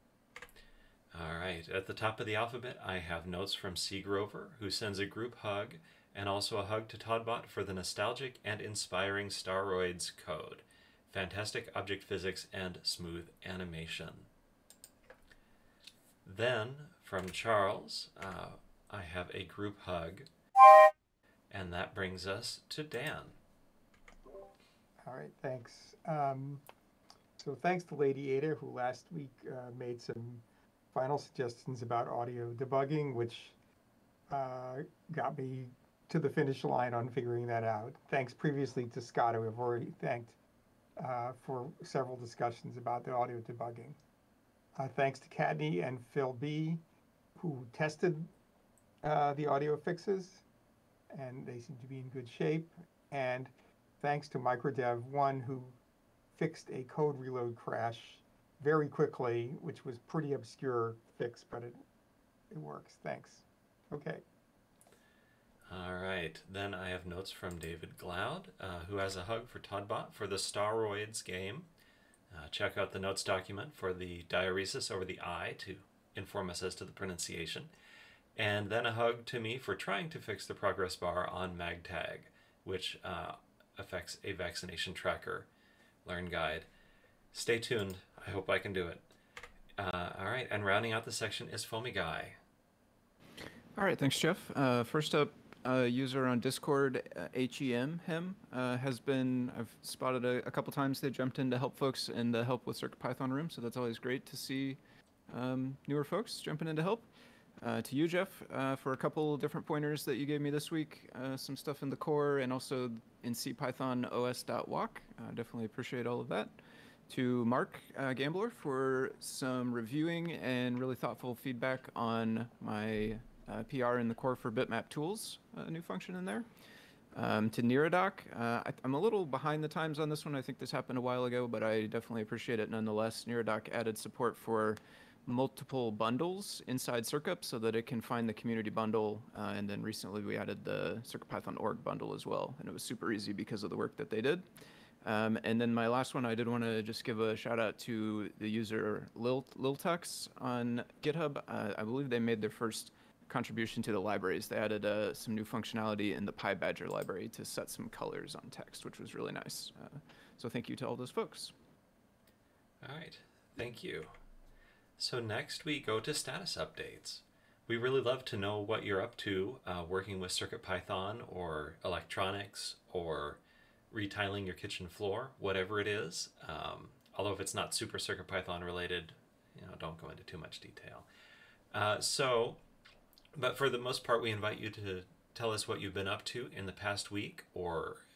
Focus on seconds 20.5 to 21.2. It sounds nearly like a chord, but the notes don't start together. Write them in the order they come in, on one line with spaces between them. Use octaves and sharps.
G5 C6 D#5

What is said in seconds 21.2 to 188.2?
and that brings us to Dan. All right, thanks. Um, so thanks to Lady Ada, who last week uh, made some final suggestions about audio debugging, which uh, got me to the finish line on figuring that out. Thanks previously to Scott, who I've already thanked uh, for several discussions about the audio debugging. Uh, thanks to Kattni and Phil B, who tested uh, the audio fixes, and they seem to be in good shape. And thanks to MicroDev1, who fixed a code reload crash very quickly, which was pretty obscure fix, but it it works. Thanks. Okay. All right. Then I have notes from David Glaude, uh, who has a hug for Toddbot for the Staroids game. Uh, check out the notes document for the diaeresis over the I to inform us as to the pronunciation. And then a hug to me for trying to fix the progress bar on MagTag, which uh, affects a vaccination tracker learn guide. Stay tuned. I hope I can do it. Uh, all right, and rounding out the section is Foamy Guy. All right, thanks, Jeff. Uh, first up, a user on Discord, uh, HEM, him, uh, has been, I've spotted a, a couple times they jumped in to help folks in the Help with CircuitPython room, so that's always great to see um, newer folks jumping in to help. uh, to you, Jeff, uh, for a couple different pointers that you gave me this week. Uh, some stuff in the core and also in CPython os.walk. Uh, definitely appreciate all of that. To Mark uh, Gamblor for some reviewing and really thoughtful feedback on my uh, PR in the core for bitmap tools, a new function in there. Um, to Neradoc, uh, I, I'm a little behind the times on this one. I think this happened a while ago, but I definitely appreciate it nonetheless. Neradoc added support for multiple bundles inside CircUp so that it can find the community bundle. Uh, and then recently we added the CircuitPython org bundle as well. And it was super easy because of the work that they did. Um, and then my last one, I did want to just give a shout out to the user Lil, Liltux on GitHub. Uh, I believe they made their first contribution to the libraries. They added uh, some new functionality in the PyBadger library to set some colors on text, which was really nice. Uh, so thank you to all those folks. All right, thank you. So next we go to status updates. We really love to know what you're up to uh, working with CircuitPython or electronics or retiling your kitchen floor, whatever it is. Um, although if it's not super CircuitPython related, you know, don't go into too much detail. Uh, so but for the most part, we invite you to tell us what you've been up to in the past week, or